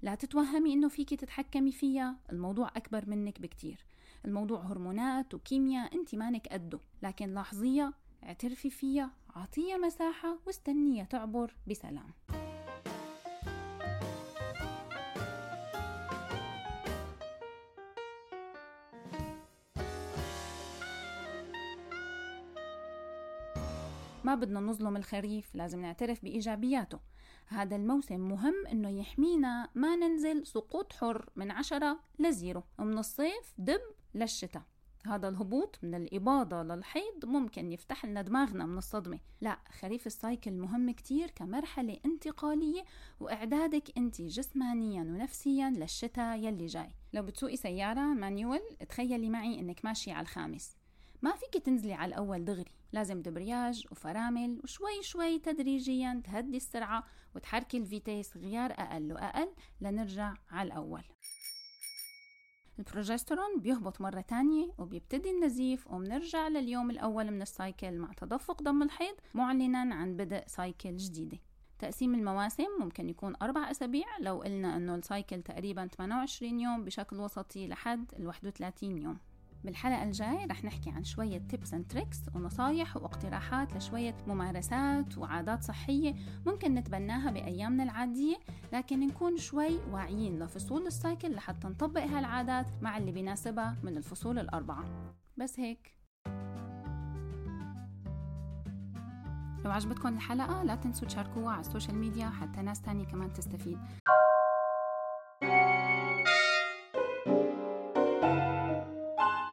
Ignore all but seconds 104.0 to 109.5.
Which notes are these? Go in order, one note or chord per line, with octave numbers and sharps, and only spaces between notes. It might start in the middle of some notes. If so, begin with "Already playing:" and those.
D#5 F#5 C6 C#6 F6 G6
C3 G3 C#4 F#4 G4 F#5 C#7
D#5 F5
B4 C5
G3 A#3 C4 D4 G#4
C4 D4 F#4 A#4 C5
F#1 E4 B4 F5 F#5 A5
D#4
G#5 A5 C6 F#6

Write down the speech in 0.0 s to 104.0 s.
لا تتوهمي إنه فيكي تتحكمي فيها. الموضوع أكبر منك بكتير. الموضوع هرمونات وكيمياء أنت مانك قده. لكن لاحظيها اعترفي فيها عطيها مساحة واستنيها تعبر بسلام. ما بدنا نظلم الخريف لازم نعترف بإيجابياته. هذا الموسم مهم إنه يحمينا ما ننزل سقوط حر من عشرة لزيرو ومن الصيف دب للشتاء. هذا الهبوط من الإباضة للحيض ممكن يفتح لنا دماغنا من الصدمة. لا خريف ال cycle مهم كتير كمرحلة انتقالية وإعدادك أنت جسمانيا ونفسيا للشتاء يلي جاي. لو بتسوقي سيارة manual تخيلي معي أنك ماشية على الخامس. ما فيك تنزلي على الأول دغري لازم débrayage وفرامل وشوي شوي تدريجيا تهدي السرعة وتحركي ال vitesse غيار أقل وأقل لنرجع على الأول. البروجسترون بيهبط مرة تانية وبيبتدي النزيف وبنرجع لليوم الأول من ال cycle مع تدفق دم الحيض معلنا عن بدء cycle جديدة. تقسيم المواسم ممكن يكون أربع أسابيع لو قلنا أنه ال cycle تقريبا 28 يوم بشكل وسطي لحد ال 31 يوم. بالحلقة الجاي رح نحكي عن شوية tips and tricks ونصايح واقتراحات لشوية ممارسات وعادات صحية ممكن نتبناها بأيامنا العادية لكن نكون شوي واعيين لفصول ال cycle لحتى نطبق هالعادات مع اللي بيناسبها من الفصول الأربعة. بس هيك. لو عجبتكم الحلقة لا تنسوا تشاركوها على ال social media حتى ناس تانية كمان تستفيد.